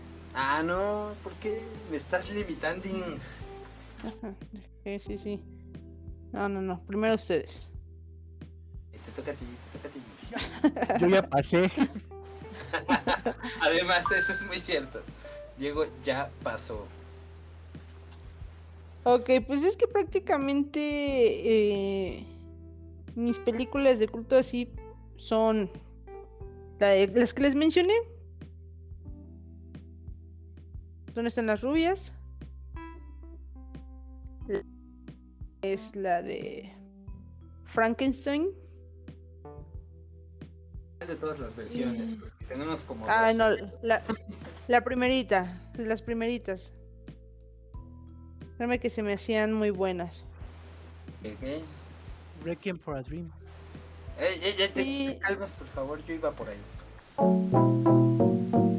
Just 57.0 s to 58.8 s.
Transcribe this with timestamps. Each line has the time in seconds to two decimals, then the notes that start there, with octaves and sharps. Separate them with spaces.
57.18 F#3 A3 C#4
57.52 B2 G#3 C4 E4
57.86 B2 G#3 C4 E4
58.20 A2 F#3 A#3
58.53 A2 F#3 A#3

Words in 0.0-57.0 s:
Ah, no, ¿por qué me estás limitando? Ajá, Sí, sí, sí. No, no, no. Primero ustedes. Te toca a ti, te toca a ti. Yo ya pasé. Además, eso es muy cierto. Diego ya pasó. Ok, pues es que prácticamente eh, mis películas de culto así son la de- las que les mencioné. ¿Dónde están las rubias? Es la de Frankenstein. De todas las versiones, porque tenemos como. Ah, dos. no, la, la primerita, de las primeritas. Créeme que se me hacían muy buenas. Ok. Requiem for a Dream. Te, Sí. te calmas, por favor, yo iba por ahí.